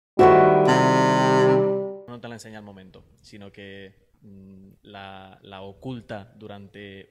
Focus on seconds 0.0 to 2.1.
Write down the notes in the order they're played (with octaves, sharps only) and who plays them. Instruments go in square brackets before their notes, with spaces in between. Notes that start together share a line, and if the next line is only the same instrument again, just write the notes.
[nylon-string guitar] D#3 A3 E4 [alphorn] G3 [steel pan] F#4 C5
[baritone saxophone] C3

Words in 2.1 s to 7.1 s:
no te la enseña al momento, sino que mm, la, la oculta durante